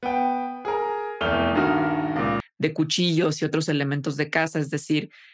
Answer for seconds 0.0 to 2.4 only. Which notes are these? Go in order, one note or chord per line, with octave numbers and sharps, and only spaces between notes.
B3 G5
G#4 A#4
F1 E2 A3 F6 F7 G7
D#1 G2 D#3 D#4 F#4 F6
C#2 A#2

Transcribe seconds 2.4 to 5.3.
de cuchillos y otros elementos de casa, es decir,